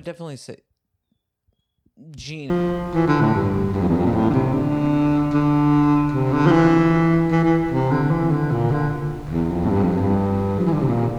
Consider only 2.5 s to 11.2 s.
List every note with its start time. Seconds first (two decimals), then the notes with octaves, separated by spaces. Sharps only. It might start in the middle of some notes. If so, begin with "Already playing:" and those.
Already playing: F3
2.94 E3
3.07 D3
3.21 A2
3.34 G2
3.73 G2
3.82 F2
3.89 E2
3.97 F2
4.05 A#2
4.14 A2
4.29 D3
4.33 C3
4.53 D3
5.33 D3
6.12 C3
6.32 D3
6.46 F3
6.51 E3
7.31 E3
7.44 E3
7.71 C3
7.91 D3
8.10 E3
8.31 D3
8.51 A#2
8.71 D3
9.30 E2
9.51 F2
9.65 A2
9.71 G2
9.83 F2
9.96 G2
10.59 F3
10.66 E3
10.73 D3
10.81 C3
10.89 A#2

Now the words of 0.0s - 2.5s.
definitely say Gene